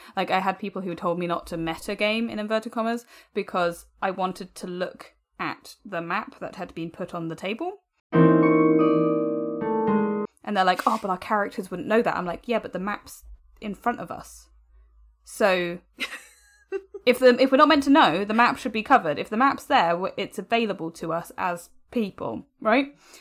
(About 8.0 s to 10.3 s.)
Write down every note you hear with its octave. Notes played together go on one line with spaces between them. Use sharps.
E3 A#3 C4 C#4 D#4 E4
C#6
D5 D#6
A3
G#3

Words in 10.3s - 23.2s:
And they're like, oh, but our characters wouldn't know that. I'm like, yeah, but the map's in front of us. So if the if we're not meant to know, the map should be covered. If the map's there, it's available to us as people, right?